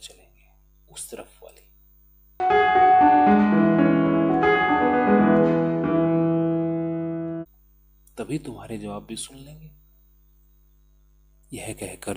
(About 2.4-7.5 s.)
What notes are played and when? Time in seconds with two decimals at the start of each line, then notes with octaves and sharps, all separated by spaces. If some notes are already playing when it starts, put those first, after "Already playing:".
Already playing: F#4
2.50 G#4
2.75 F#4
3.01 D4
3.27 G#3
3.52 E3
3.78 C#4
4.04 E4
4.29 F#4
4.43 G#4
4.55 F#4
4.68 D4
4.80 B3
4.93 B3
5.07 G#3
5.19 E3
5.84 E3